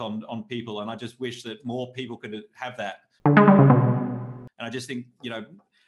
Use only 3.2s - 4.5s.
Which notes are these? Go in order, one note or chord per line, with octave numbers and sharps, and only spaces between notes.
D3
G#3
G3
C#3
B2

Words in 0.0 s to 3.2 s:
on on people. And I just wish that more people could have that.